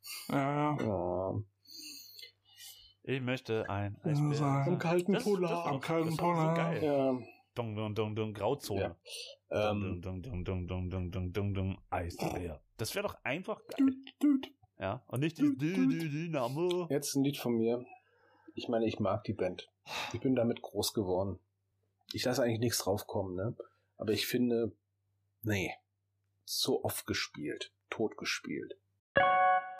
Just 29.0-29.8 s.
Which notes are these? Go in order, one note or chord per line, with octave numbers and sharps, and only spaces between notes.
C#5 F#5 C#6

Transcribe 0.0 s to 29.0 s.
Ja, ja. Oh. Ich möchte ein Eisbär. Am kalten Das- Polar. Am kalten Polar. So geil. Ja. Dong, dong, dong, dong, Grauzone. Ja. Dong, Ähm, dong, dong, dong, dong, dong, dong, dong, dong, Eisbär. Das wäre doch einfach geil. Düt. Ja. Und nicht dieses Dynamo. jetzt ein Lied von mir. Ich meine, ich mag die Band. Ich bin damit groß geworden. Ich lasse eigentlich nichts draufkommen, ne? Aber ich finde, nee, so oft gespielt, tot gespielt.